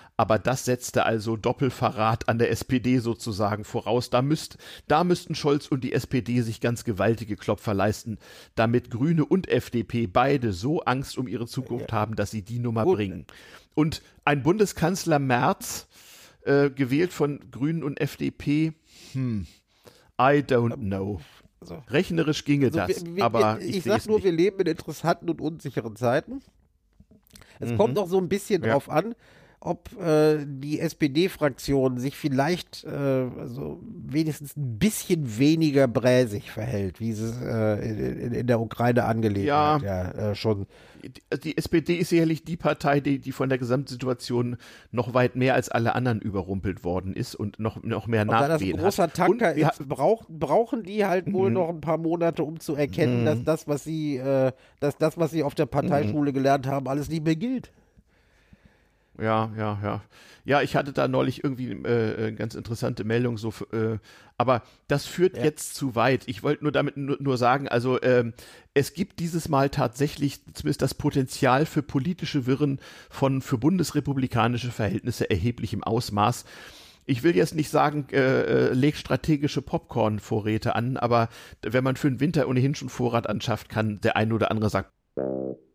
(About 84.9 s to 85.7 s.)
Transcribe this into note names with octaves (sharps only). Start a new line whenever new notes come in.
C2